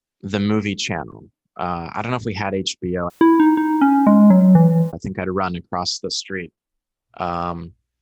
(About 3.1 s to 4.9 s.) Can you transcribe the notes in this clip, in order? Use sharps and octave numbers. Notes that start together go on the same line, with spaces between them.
E4
D#4
D#4
C#4
G#3
F#3
E3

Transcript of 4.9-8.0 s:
I think I'd run across the street um,